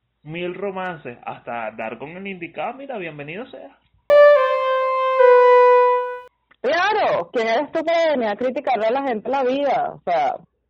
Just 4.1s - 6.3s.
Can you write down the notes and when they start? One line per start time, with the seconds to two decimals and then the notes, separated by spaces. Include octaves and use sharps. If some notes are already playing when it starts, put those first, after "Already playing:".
Already playing: D5
4.36 C5
5.19 B4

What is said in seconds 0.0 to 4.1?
mil romances hasta dar con el indicado, mira, bienvenido sea.